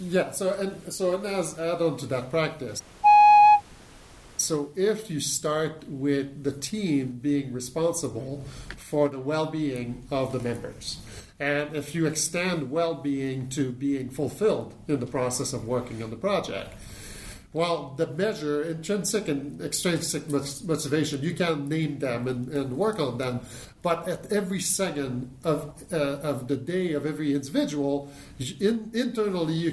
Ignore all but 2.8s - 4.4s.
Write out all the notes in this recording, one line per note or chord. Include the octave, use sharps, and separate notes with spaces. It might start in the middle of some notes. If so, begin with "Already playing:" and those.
G#5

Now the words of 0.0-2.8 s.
Yeah. So and so and as add on to that practice.